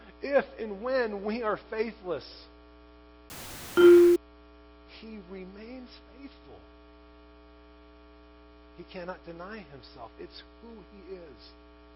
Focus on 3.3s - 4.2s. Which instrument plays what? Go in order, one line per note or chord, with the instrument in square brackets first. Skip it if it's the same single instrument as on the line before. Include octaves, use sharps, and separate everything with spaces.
[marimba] F4